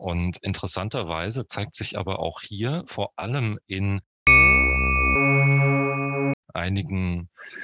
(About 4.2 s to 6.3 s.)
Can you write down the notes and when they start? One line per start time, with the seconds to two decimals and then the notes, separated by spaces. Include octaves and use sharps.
4.27 C2 D6 C#7 D#7
5.15 C#3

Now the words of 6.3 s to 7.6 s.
einigen